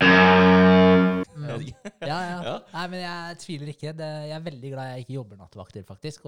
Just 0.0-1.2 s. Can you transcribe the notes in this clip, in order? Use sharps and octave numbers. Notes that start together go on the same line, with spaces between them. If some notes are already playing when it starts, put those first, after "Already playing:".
F#2